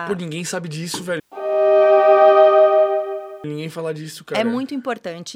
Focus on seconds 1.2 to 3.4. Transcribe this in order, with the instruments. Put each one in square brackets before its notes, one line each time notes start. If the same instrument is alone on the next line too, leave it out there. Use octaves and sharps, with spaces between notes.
[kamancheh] G4 D#5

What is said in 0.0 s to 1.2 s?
Pô, ninguém sabe disso, velho.